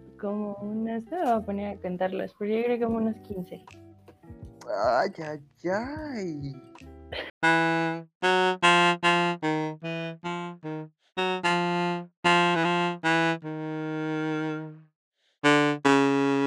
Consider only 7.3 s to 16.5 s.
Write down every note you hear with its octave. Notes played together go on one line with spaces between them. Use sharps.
E3
F#3
F3
F3
D#3
E3
F3
D#3
F#3
F3
F3
E3
F3
E3
D#3
D3
C#3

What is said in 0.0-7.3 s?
como unas, no me voy a poner a contarlas, pero yo creo que como unos 15. Ay, ay, ay.